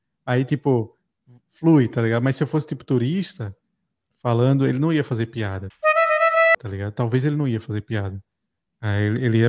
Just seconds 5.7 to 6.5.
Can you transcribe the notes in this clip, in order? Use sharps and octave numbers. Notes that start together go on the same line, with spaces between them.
D#5
E5
D#5
E5
E5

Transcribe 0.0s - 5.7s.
Aí, tipo, flui, tá ligado? Mas se eu fosse, tipo, turista, falando, ele não ia fazer piada,